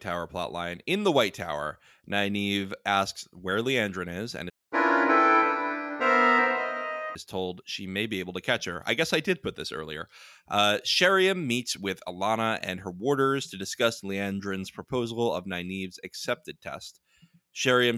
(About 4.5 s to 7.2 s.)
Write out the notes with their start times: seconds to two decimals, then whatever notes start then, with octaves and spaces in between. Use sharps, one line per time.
4.73 C#4 D4 E4 F4 A#4 B4
5.08 E4 A4 B4 G5
5.42 D4
6.00 B3 A#4 C5 E5 A#5
6.57 D#5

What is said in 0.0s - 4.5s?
Tower plotline. In the White Tower, Nynaeve asks where Liandrin is and